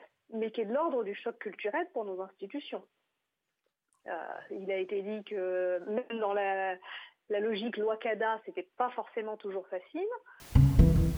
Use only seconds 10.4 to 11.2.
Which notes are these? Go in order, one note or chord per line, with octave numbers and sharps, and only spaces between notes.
C#3
E3
D#3